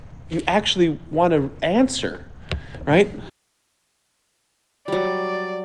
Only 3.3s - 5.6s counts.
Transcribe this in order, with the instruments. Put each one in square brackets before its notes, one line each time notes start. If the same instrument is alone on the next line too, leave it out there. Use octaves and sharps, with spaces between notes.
[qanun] F#3 G3 [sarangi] D5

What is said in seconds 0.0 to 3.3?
you actually want to answer, right?